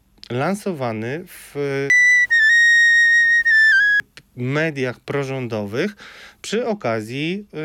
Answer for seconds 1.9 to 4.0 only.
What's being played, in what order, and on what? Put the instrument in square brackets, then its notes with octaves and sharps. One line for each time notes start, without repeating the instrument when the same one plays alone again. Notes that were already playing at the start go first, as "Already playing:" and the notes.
Already playing: [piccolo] B6
A#6
A6
A#6
A#6
A6
G6
G#6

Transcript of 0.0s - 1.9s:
lansowany w